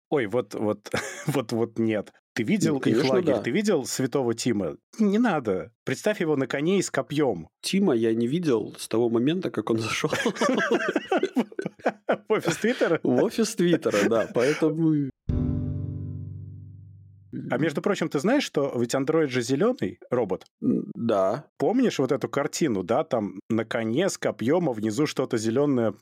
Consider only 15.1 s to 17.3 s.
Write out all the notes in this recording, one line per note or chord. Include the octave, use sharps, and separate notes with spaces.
E2 G2 B2 D3